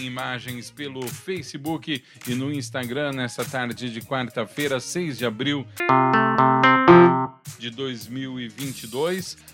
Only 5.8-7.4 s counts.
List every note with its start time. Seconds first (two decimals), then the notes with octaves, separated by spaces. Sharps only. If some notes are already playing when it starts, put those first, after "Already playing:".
Already playing: F4
5.89 C3
6.14 A3
6.38 C3
6.64 C4
6.88 C3 F3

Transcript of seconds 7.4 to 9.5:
de 2022.